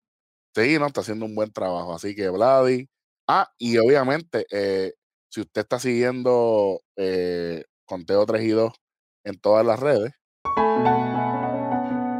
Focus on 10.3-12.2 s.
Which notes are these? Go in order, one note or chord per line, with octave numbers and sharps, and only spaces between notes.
C#6
A3 G#5 B5
B2
F#5 A5
A3
B2 E5 G#5
C#4
D#5 F#5
C#4
B3 F#5 A5
B3